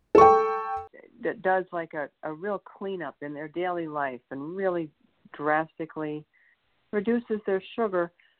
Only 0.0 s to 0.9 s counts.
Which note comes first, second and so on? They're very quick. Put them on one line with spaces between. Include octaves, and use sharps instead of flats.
A4 C#6 G5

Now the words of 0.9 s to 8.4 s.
that does like a, a real cleanup in their daily life and really drastically reduces their sugar,